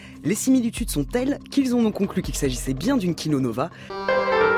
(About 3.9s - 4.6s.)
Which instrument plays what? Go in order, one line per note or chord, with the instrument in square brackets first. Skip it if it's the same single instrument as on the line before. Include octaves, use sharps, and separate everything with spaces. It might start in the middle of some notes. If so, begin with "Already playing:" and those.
Already playing: [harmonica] G3
[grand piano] C5
A4
A#4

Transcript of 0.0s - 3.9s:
Les similitudes sont telles qu'ils ont donc conclu qu'il s'agissait bien d'une kilonova.